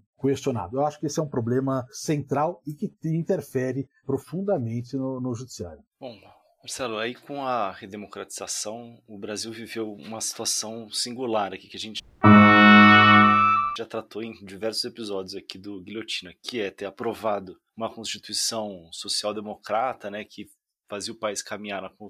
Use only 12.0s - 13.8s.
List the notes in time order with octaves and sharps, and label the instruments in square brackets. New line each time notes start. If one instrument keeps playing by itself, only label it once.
[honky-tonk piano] G#2 [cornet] F#4 [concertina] D6 E6